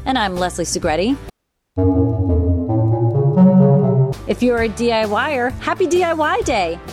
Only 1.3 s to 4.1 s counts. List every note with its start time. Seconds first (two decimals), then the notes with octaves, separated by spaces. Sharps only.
1.77 F#2
1.95 A2
2.12 F#2
2.29 F2
2.68 A2
2.91 A#2
3.14 C#3
3.36 F#3
3.59 C#3
3.82 C3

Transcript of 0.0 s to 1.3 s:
And I'm Leslie Segrete.